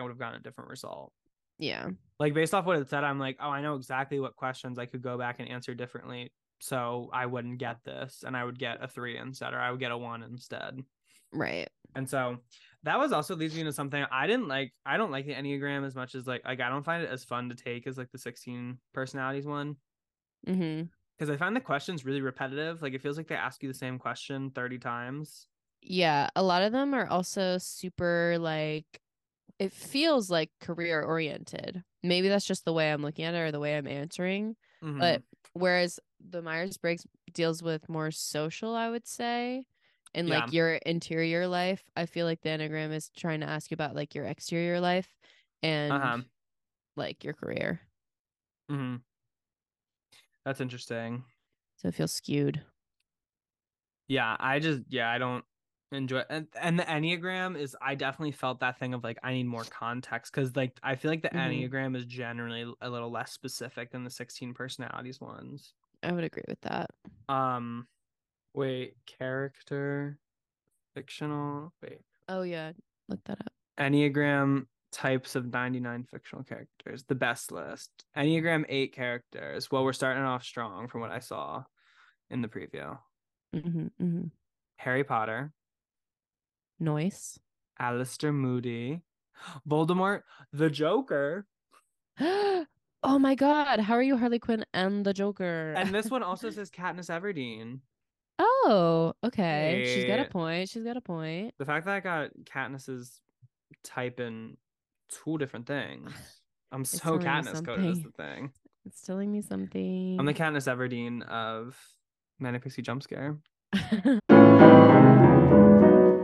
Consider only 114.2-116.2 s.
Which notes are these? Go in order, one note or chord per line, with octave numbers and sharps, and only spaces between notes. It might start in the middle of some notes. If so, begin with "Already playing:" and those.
A2 E3 A3 C#4 F4
A2 E3 G3 C4 D#4
C3 D#3 G#3
E2 C#3 F3
G#2 E3 G#3 B3 D4
F#3 B3 D#4